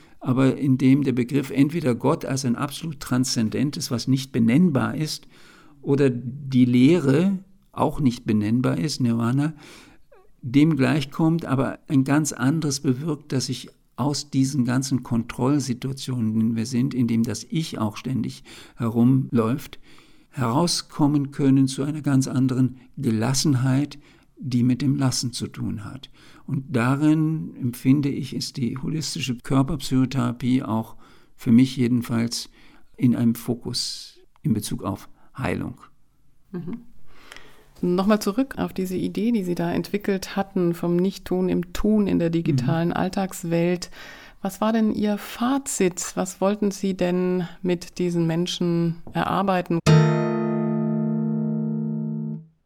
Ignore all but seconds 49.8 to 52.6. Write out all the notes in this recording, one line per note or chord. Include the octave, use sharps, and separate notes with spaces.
D#3 A3 F4 D#5